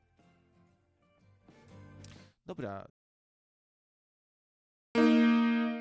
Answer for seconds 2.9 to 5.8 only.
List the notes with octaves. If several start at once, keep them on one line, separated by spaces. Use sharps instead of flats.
A#3 D#4